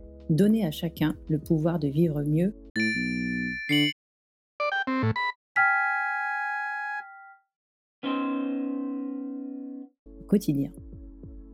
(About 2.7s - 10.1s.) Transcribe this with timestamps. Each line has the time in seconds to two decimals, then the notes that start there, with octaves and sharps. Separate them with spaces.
2.76 A2 A6 D7
2.95 B1
3.69 D3 C7 C#7 F#7
4.60 D5
4.72 G5
4.87 C4
5.03 A2
5.16 B5
5.56 G5 G#5 F6 B6
8.03 B3 C#4 D#4 C5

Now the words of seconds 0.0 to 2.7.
donner à chacun le pouvoir de vivre mieux